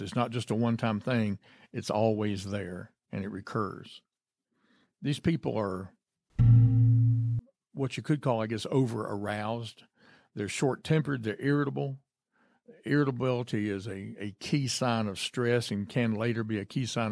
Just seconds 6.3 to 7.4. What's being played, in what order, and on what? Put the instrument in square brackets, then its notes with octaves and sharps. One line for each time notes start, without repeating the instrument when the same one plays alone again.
[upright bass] A#2 C4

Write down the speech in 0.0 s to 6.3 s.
It's not just a one time thing, it's always there and it recurs. These people are